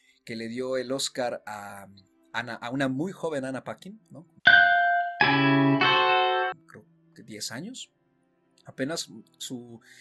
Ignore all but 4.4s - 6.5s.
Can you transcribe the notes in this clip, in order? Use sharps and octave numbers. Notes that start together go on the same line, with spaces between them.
F5 F#6 G6
C#3 E4 G4 G#5
F#4 A4 C5